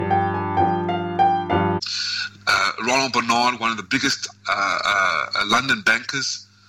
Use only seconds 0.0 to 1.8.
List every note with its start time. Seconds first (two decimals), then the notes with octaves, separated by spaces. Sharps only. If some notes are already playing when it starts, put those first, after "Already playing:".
Already playing: G2 F3
0.11 G5
0.34 G#5
0.57 G2 F3 G5
0.89 F5
1.19 G5
1.50 G2 F3 F5